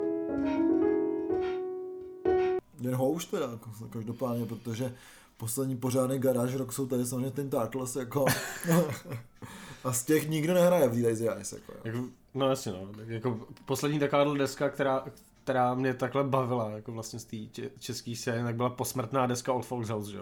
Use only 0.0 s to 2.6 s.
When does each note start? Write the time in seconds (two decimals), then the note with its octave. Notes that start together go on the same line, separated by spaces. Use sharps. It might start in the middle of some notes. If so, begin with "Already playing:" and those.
Already playing: E4 G#4
0.29 C#4
0.43 D#4
0.55 E4
0.69 F#4
0.82 G#4
1.30 F#4
2.25 F#4